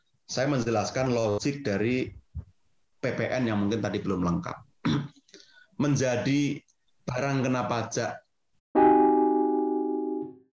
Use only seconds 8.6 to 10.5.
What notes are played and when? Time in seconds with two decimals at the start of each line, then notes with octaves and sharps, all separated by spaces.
8.75 C4 D#4 F#4 G4 G#5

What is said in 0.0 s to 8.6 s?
Saya menjelaskan logik dari PPN yang mungkin tadi belum lengkap. Menjadi barang kena pajak